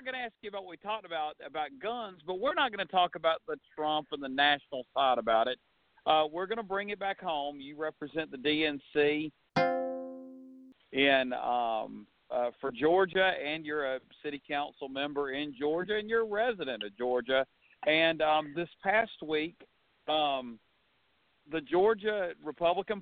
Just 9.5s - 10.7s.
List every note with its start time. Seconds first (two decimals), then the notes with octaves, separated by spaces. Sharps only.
9.56 C4 F4